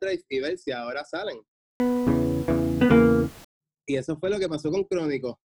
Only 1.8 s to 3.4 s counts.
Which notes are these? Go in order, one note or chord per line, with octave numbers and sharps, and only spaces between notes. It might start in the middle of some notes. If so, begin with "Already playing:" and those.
Already playing: B3
E2 C#3 E3
E2 C#3 E3
B3
E2 C#3 E3 A#3